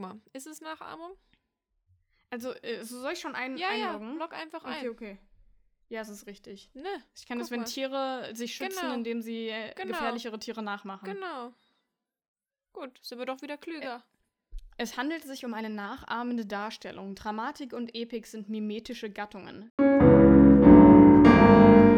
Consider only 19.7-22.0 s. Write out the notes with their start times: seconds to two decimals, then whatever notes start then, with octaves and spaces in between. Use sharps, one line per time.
19.79 C#4
20.00 C#2 C#3 E3 B3
20.62 A1 G2 D3 F#3
21.25 G#1 G2 D3 A#3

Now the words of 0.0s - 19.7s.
mal. Ist es Nachahmung? Also, äh, so soll ich schon ein Ja, ja, einloggen? log einfach okay, ein. okay. Ja, es ist richtig. Ne, Ich kann es, Guck wenn mal. Tiere sich schützen, Genau. indem sie äh, Genau. gefährlichere Tiere nachmachen. genau. Gut, sind wir doch wieder klüger. Es handelt sich um eine nachahmende Darstellung. Dramatik und Epik sind mimetische Gattungen.